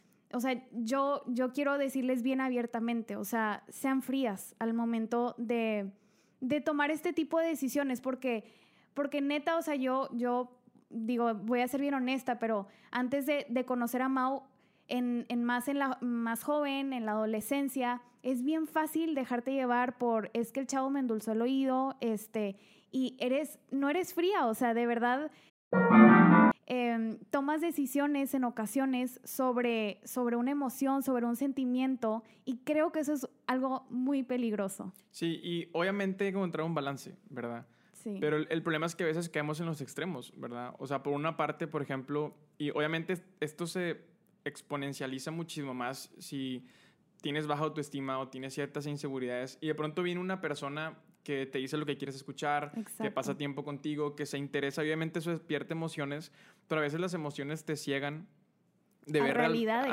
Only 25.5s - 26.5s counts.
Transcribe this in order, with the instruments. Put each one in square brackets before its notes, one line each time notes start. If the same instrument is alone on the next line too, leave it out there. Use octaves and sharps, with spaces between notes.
[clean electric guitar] F#3 A#4
A3 B3 F4 C#5 D5 F#5
F3 G3 A#3 D#4 G4
A3 A#3 C4 D4 E4